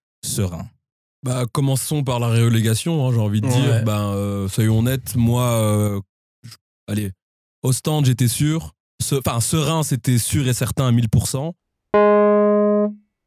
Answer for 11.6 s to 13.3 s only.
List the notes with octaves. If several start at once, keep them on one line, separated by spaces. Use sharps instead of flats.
G#3